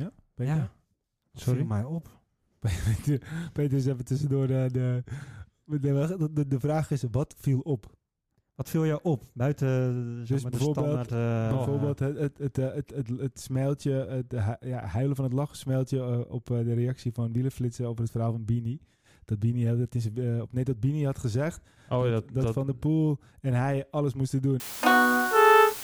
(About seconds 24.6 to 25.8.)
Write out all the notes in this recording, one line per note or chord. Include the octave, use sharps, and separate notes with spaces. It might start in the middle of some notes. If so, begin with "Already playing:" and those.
B3 D#4 F#4
G#4 A4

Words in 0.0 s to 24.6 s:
Ja, Ja, Peter? sorry. mij op. Peter, Peter is even tussendoor de, de, de, de, de vraag is, wat viel op? Wat viel jou op? Buiten zeg Dus maar, de bijvoorbeeld- standaard... eh, Bijvoorbeeld het, het, het, eh, het, het, het smeltje, het ja, huilen van het lachen smeltje eh, op eh, de reactie van Wielenflitsen over het verhaal van Bini. Dat Bini, heel- dat is, eh, op, nee, dat Bini had gezegd Oh, dat, dat, Van de Poel en hij alles moesten doen.